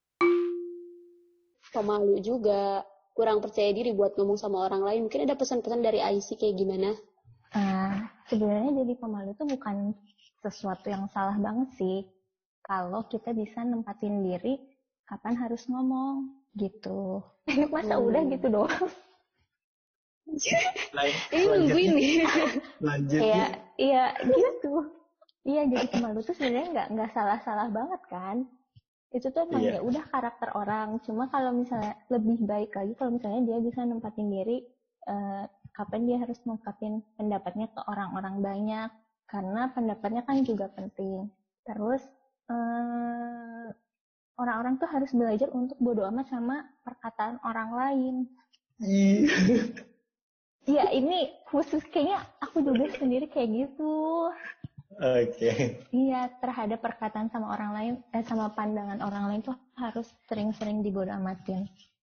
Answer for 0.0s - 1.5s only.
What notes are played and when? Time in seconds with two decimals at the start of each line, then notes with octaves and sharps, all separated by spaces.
0.21 F4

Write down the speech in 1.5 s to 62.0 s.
pemalu juga kurang percaya diri buat ngomong sama orang lain. Mungkin ada pesan-pesan dari IC kayak gimana? Uh, sebenarnya jadi pemalu itu bukan sesuatu yang salah banget sih. Kalau kita bisa nempatin diri kapan harus ngomong gitu. Enak masa hmm. udah gitu doang. Ini nungguin nih. Lanjut. Iya, iya gitu. Iya jadi pemalu tuh sebenarnya nggak nggak salah-salah banget kan. Itu tuh emang yeah. ya udah karakter orang. Cuma kalau misalnya lebih baik lagi kalau misalnya dia bisa nempatin diri uh, kapan dia harus mengungkapin pendapatnya ke orang-orang banyak karena pendapatnya kan juga penting. Terus uh, orang-orang tuh harus belajar untuk bodo amat sama perkataan orang lain. Iya. Iya, ini khusus kayaknya aku juga sendiri kayak gitu. Oke. Okay. Iya, terhadap perkataan sama orang lain, eh, sama pandangan orang lain tuh harus sering-sering dibodo amatin.